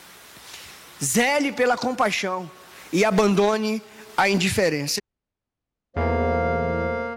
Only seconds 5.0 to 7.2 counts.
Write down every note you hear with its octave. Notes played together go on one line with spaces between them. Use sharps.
B1 E2 A3 A#3 C5 F5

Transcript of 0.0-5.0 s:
Zele pela compaixão e abandone a indiferença.